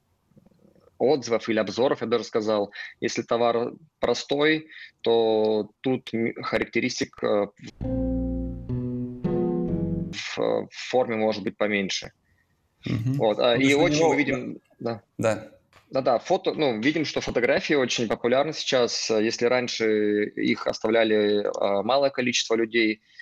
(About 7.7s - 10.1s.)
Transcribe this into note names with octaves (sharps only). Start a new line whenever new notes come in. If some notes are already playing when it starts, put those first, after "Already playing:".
A#1 C4
B2
F3 G#3 B3
F#1 E3 G#3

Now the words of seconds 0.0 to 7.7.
отзывов или обзоров, я даже сказал. Если товар простой, то тут характеристик э,